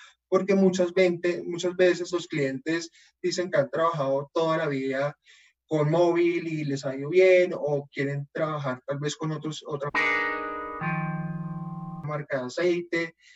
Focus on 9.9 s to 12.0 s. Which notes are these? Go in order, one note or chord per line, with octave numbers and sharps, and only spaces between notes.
D4 D#4 G#4 A#4 B4
D#3 F3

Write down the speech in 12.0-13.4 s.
marca de aceite.